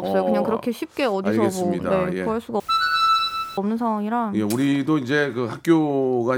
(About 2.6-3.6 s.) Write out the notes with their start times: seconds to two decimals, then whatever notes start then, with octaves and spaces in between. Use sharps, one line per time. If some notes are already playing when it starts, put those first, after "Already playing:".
2.69 E6
2.80 F#6
2.92 E6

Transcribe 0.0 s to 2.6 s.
없어요. 어. 그냥 그렇게 쉽게 어디서 알겠습니다. 뭐 네, 예. 구할 수가